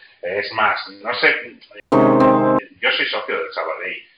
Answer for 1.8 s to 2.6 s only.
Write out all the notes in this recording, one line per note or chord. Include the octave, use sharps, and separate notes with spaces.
C3 D#3 G#3 C#4
C4